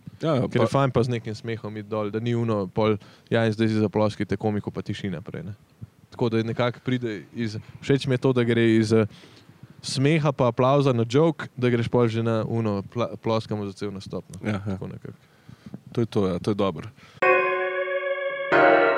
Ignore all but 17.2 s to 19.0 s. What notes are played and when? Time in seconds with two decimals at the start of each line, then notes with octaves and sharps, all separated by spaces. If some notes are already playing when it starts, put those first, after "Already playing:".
17.22 F#4 C5 C#5 D#7
18.52 D#4 F4 G4 A#4 C#5 E5 F#6